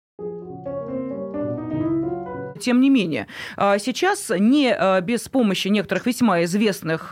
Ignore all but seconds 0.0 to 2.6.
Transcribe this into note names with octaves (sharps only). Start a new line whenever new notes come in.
F3 G#4
F#4
C#3
C#4
A#3
C4
G3 C#4
D4
B2
D#4
C#2 D#4
E4
F#3 F4
B4
C#3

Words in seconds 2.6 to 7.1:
тем не менее. А сейчас не э, без помощи некоторых весьма известных